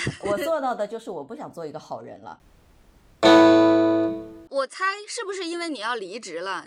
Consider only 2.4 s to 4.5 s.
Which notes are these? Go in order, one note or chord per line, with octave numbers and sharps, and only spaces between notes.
A2 B3